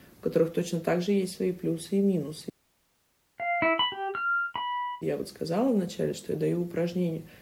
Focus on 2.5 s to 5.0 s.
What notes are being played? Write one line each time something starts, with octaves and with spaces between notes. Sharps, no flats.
F5
E4
B5
G4
F6
B5